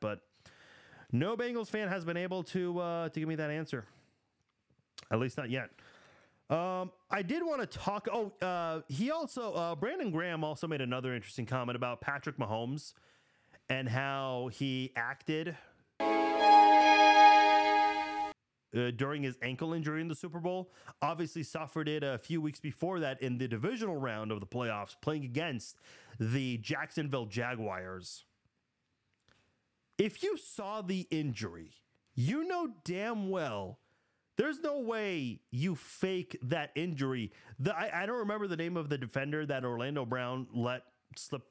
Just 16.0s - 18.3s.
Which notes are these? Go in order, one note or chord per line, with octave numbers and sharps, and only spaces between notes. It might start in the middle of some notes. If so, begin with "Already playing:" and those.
Already playing: A3 C#4 E4 G#4
D#4 G#4 G#5
G#5